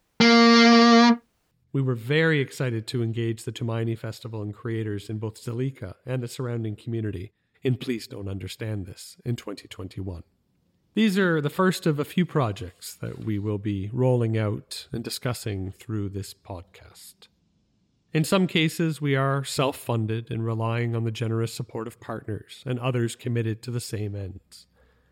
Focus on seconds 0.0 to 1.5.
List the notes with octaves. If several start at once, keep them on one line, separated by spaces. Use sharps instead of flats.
A#3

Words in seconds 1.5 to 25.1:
We were very excited to engage the Tumaini Festival and creators in both Dzaleka and the surrounding community in Please Don't Understand This in 2021. These are the first of a few projects that we will be rolling out and discussing through this podcast. In some cases, we are self funded and relying on the generous support of partners and others committed to the same ends.